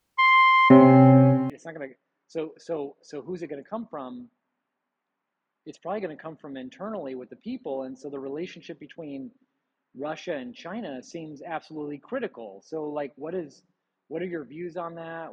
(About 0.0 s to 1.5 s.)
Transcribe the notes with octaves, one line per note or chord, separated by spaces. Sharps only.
C6
C3 C4 C#4